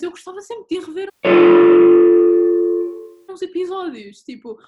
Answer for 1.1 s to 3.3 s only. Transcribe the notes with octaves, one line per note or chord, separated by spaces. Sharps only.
F4 G4 A4 C#5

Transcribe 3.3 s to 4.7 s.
uns episódios. Tipo,